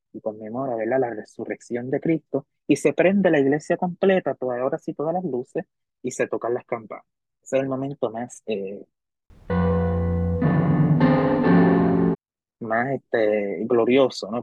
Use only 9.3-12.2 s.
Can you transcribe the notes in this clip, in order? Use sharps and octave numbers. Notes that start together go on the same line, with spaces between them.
F2 B4
D3 D#3 F3 B3
B3 C4 D4 G#4 C5 A5
F3 A3 C#4 F#4 G4 A4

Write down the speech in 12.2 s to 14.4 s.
más este, glorioso, ¿no?